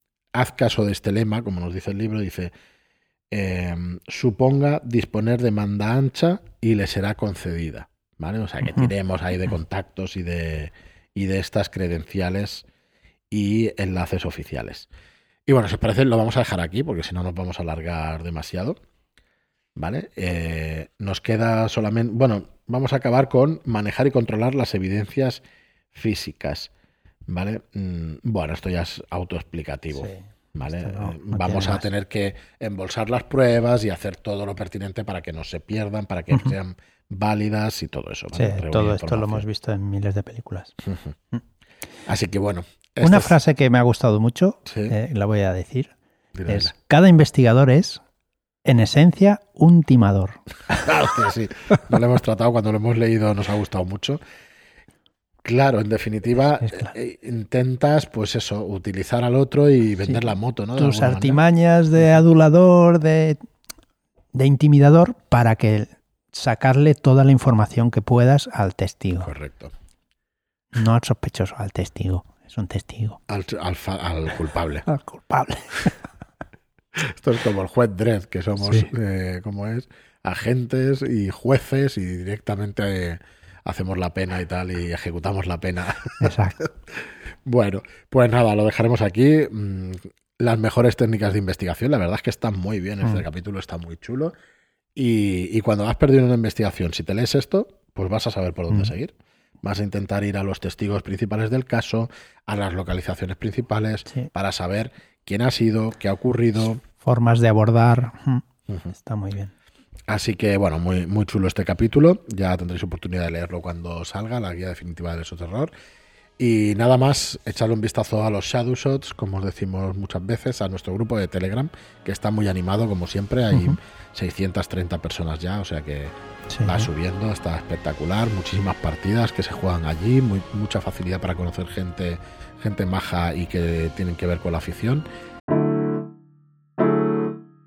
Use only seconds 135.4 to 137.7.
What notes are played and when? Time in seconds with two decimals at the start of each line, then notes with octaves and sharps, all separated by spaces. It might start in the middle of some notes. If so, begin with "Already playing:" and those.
135.48 D3 F#3 A3 E4
136.78 D3 F#3 A3 E4 G#4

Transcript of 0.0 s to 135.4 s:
haz caso de este lema, como nos dice el libro, dice, eh, suponga disponer de manda ancha y le será concedida, ¿vale? O sea, que tiremos ahí de contactos y de, y de estas credenciales y enlaces oficiales. Y bueno, si os parece, lo vamos a dejar aquí porque si no nos vamos a alargar demasiado. ¿Vale? Eh, nos queda solamente. Bueno, vamos a acabar con manejar y controlar las evidencias físicas. ¿Vale? Mm, bueno, esto ya es autoexplicativo. ¿Vale? Eh, vamos a tener que embolsar las pruebas y hacer todo lo pertinente para que no se pierdan, para que sean válidas y todo eso. Sí, todo esto lo hemos visto en miles de películas. Mm. Así que bueno, una frase que me ha gustado mucho, eh, la voy a decir, es, cada investigador es, en esencia, un timador. sí, no lo hemos tratado, cuando lo hemos leído nos ha gustado mucho. Claro, en definitiva, eh, eh, intentas, pues eso, utilizar al otro y vender la moto, ¿no? Tus artimañas de adulador, de, de intimidador, para que sacarle toda la información que puedas al testigo. Correcto. No al sospechoso, al testigo es un testigo. Al, culpable. al culpable. Esto es como el juez Dredd, que somos, eh, como es, agentes y jueces y directamente eh, hacemos la pena y tal y ejecutamos la pena. Exacto. bueno, pues nada, lo dejaremos aquí. Mm, las mejores técnicas de investigación, la verdad es que están muy bien, este mm. capítulo está muy chulo. Y, y, cuando has perdido una investigación, si te lees esto, pues vas a saber por dónde mm. seguir. Vas a intentar ir a los testigos principales del caso, a las localizaciones principales, para saber quién ha sido, qué ha ocurrido. Formas de abordar. Está muy bien. Así que, bueno, muy, muy chulo este capítulo. Ya tendréis oportunidad de leerlo cuando salga, la guía definitiva del terror. Y nada más, echarle un vistazo a los Shadow Shots, como os decimos muchas veces, a nuestro grupo de Telegram, que está muy animado, como siempre. Hay 630 personas ya, o sea que va subiendo, está espectacular. Muchísimas partidas que se juegan allí, muy, mucha facilidad para conocer gente, gente maja y que tienen que ver con la afición.